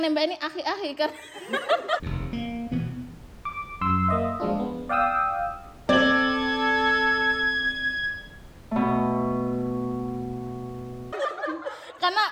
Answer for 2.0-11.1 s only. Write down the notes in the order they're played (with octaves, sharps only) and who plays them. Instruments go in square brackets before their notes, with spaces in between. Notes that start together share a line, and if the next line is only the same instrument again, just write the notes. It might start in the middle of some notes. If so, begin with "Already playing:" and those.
[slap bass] F1 D#2
A#3
B2 E3 B3
[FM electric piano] D6
F#2 C6 E6
A#3 D#5 E5
F3 G#3 D4 F4
B3
D5 F5 G5 D#6 E6
[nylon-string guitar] C4 [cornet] A4 [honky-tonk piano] D5 F#7 [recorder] G#6
[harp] B2 A3